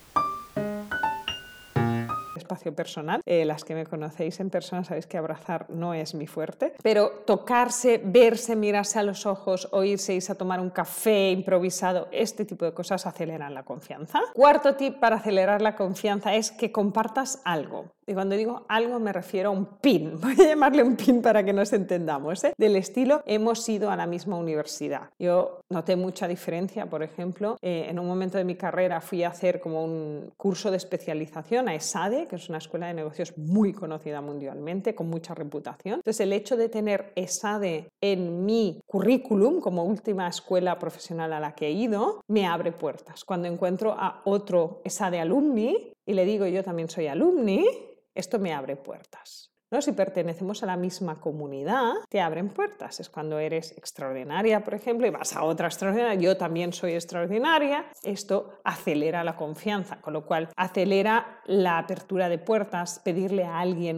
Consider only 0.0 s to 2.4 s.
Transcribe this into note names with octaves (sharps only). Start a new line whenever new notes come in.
D6
G#3
F#6
A5
F7
A#2
D#6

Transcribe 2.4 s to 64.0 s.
espacio personal. Eh, las que me conocéis en persona sabéis que abrazar no es mi fuerte, pero tocarse, verse, mirarse a los ojos, oírse, irse a tomar un café improvisado, este tipo de cosas aceleran la confianza. Cuarto tip para acelerar la confianza es que compartas algo. Y cuando digo algo me refiero a un pin, voy a llamarle un pin para que nos entendamos, ¿eh? del estilo hemos ido a la misma universidad. Yo noté mucha diferencia, por ejemplo, eh, en un momento de mi carrera fui a hacer como un curso de especialización a ESADE, que es una escuela de negocios muy conocida mundialmente, con mucha reputación. Entonces el hecho de tener ESADE en mi currículum como última escuela profesional a la que he ido, me abre puertas. Cuando encuentro a otro ESADE alumni y le digo yo también soy alumni, esto me abre puertas. ¿no? Si pertenecemos a la misma comunidad, te abren puertas. Es cuando eres extraordinaria, por ejemplo, y vas a otra extraordinaria, yo también soy extraordinaria, esto acelera la confianza, con lo cual acelera la apertura de puertas, pedirle a alguien